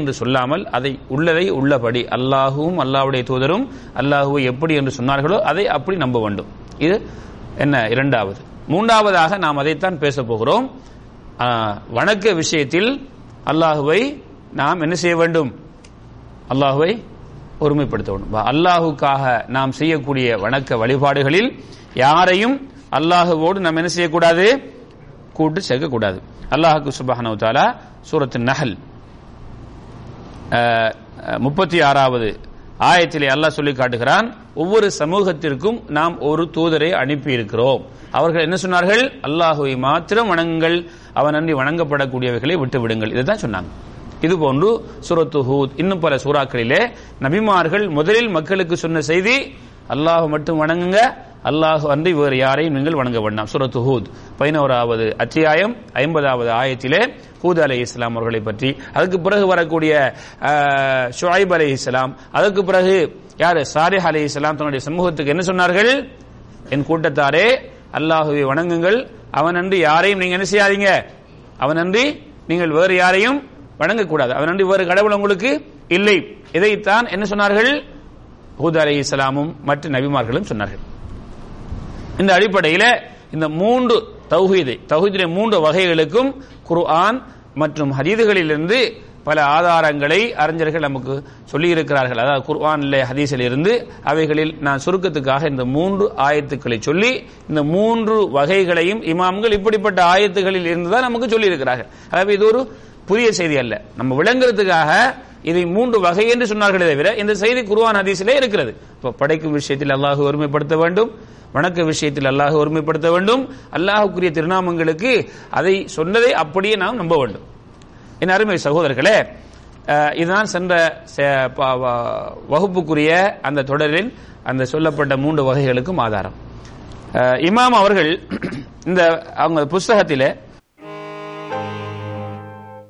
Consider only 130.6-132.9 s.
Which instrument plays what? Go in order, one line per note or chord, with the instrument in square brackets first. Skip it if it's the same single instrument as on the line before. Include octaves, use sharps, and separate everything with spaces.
[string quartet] D#3 G#3
[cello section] G#2 [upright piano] A4 C5 G5